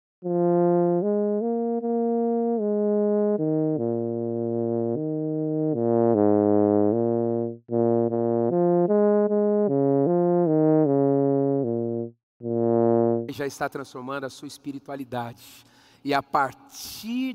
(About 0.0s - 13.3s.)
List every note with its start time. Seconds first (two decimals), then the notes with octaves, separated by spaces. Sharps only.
0.25 F3
1.03 G#3
1.42 A#3
1.82 A#3
2.60 G#3
3.39 D#3
3.78 A#2
4.96 D#3
5.74 A#2
6.15 G#2
6.93 A#2
7.71 A#2
8.11 A#2
8.50 F3
8.89 G#3
9.29 G#3
9.68 C#3
10.07 F3
10.47 D#3
10.86 C#3
11.64 A#2
12.43 A#2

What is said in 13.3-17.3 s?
e já está transformando a sua espiritualidade. E a partir